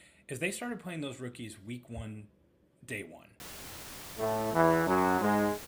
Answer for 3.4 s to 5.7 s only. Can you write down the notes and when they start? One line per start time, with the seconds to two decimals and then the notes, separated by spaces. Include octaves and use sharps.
4.18 A2 A3
4.53 E2 E3
4.86 F#2 F#3
5.20 G#2 G#3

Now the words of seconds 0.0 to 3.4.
is they started playing those rookies week one, day one.